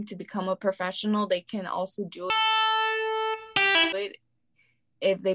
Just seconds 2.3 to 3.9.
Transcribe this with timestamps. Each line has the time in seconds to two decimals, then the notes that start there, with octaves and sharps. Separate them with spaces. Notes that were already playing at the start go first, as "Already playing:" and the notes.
Already playing: A4
3.57 G4
3.75 E4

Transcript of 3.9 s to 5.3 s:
it if they